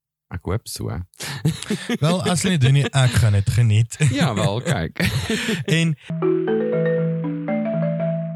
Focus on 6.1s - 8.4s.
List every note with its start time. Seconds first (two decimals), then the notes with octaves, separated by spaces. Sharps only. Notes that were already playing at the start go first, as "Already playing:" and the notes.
Already playing: E3
6.22 E4 F#4
6.48 A3 A4
6.60 B4
6.72 E3 B4
6.86 B4
6.98 E3
7.24 D4
7.48 A3 D5
7.65 E5
7.74 E3
7.82 D5
8.00 E3 E5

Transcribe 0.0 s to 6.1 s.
Ek hoop so. Wel as hulle nie doen nie, ek gaan dit geniet. Ja, wel, kyk. en